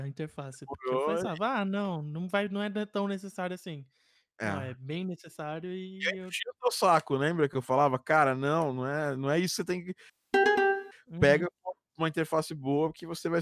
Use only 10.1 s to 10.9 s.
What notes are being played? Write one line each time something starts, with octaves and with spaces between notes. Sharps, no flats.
G4
G#4
G4